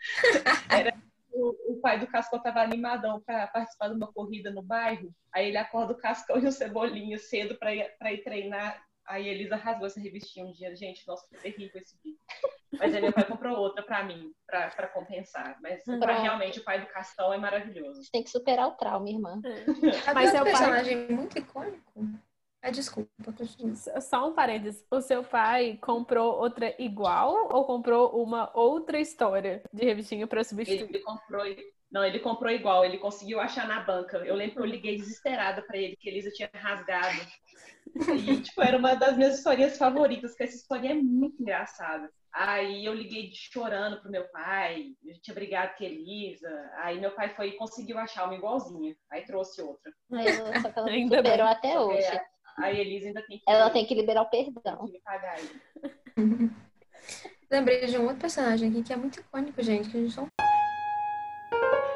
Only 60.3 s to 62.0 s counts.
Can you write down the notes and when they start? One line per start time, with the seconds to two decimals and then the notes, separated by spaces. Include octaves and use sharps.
60.39 G#5
61.52 A#4
61.62 C5
61.72 C#5